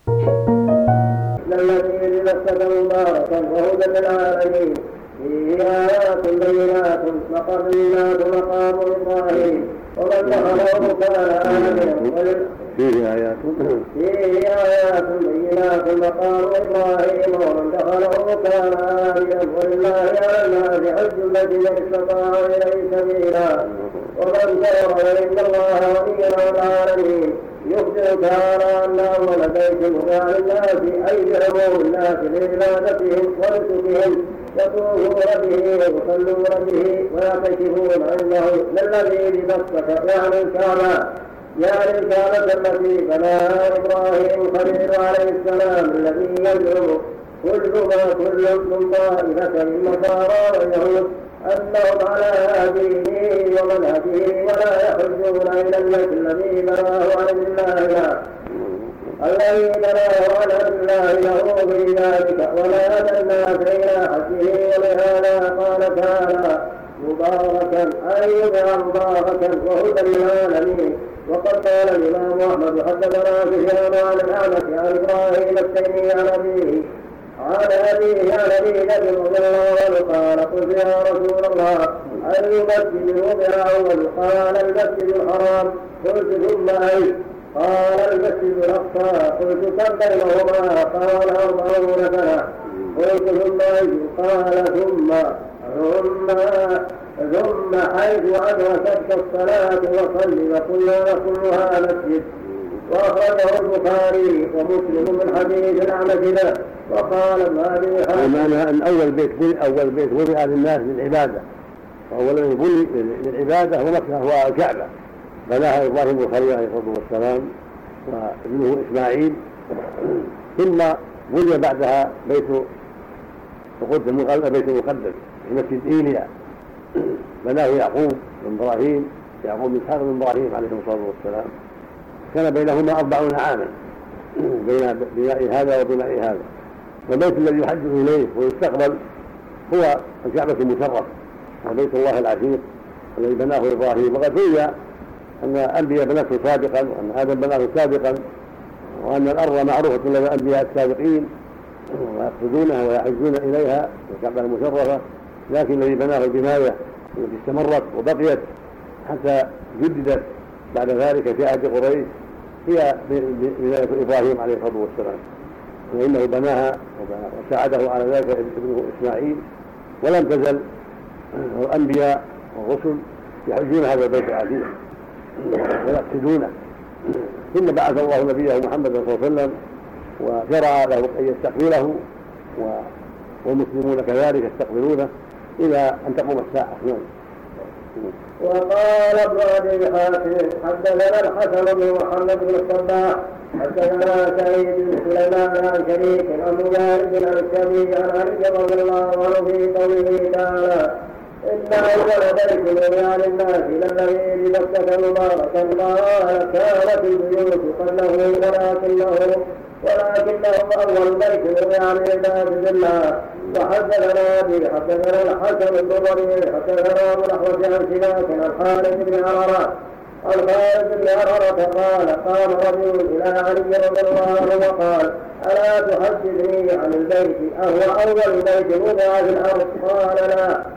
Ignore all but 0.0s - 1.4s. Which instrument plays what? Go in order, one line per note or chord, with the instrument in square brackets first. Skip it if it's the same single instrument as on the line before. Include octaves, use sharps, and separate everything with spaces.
[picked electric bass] A#2 [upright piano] A#4
[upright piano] A#4
C#5
[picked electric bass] A#3 [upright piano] A#4
[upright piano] D#5
[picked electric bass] A#2 [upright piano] F#5